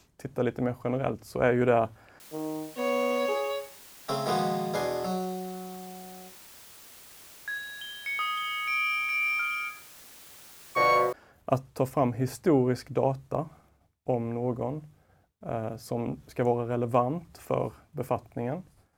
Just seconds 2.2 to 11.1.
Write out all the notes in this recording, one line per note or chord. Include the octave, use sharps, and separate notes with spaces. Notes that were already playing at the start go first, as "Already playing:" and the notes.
D#3
B3 C#5
G#4
C#3 A3 C4 C#4
B2 D#3 F3 G#3 A#3 B3
E2 B2 D4 G#5 C6
F#3
G#6
G7
C#7
D#6
G7
D7
D7
F6
B2 D3 F3 C#6